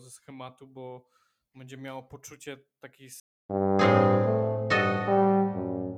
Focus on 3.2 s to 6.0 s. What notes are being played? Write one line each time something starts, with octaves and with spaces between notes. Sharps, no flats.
G2
A2 C4 G#4
A3
G2 F#4 A4 D#5
G3
F#2